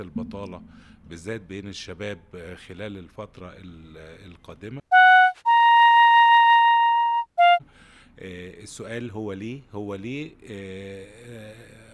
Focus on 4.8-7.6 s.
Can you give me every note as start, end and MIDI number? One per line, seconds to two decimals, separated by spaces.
4.92 5.25 78
5.46 7.20 82
7.38 7.54 77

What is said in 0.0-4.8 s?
البطالة بالذات بين الشباب آه، خلال الفترة ال- القادمة.